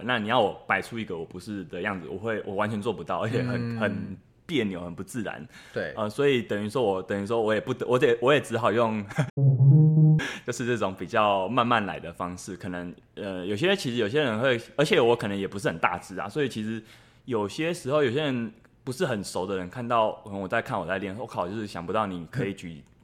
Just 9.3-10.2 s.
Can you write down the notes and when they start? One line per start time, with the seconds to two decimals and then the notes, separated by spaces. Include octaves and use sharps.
9.37 C#3
9.47 B2
9.59 C#3
9.71 D#3
9.96 D#3